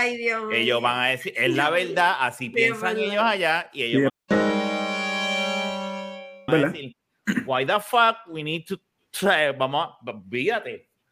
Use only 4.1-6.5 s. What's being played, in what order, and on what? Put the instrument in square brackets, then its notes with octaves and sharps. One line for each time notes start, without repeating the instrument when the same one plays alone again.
[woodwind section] G3 [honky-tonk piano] G#3 A#6 [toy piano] D#4 A#4 C5 [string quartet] C#5 G5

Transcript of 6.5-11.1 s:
van a decir, why the fuck we need to try, vamos a, fíjate.